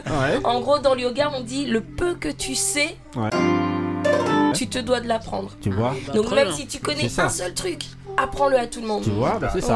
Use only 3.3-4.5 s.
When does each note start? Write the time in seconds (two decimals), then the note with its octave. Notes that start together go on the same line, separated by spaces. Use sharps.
3.31 G2 F3 C4 F4 G4
4.05 D5
4.13 C5
4.20 A#4
4.26 D3 G3 A4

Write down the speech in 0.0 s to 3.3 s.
Ouais, En gros, dans le yoga, on dit le peu que tu sais, ouais.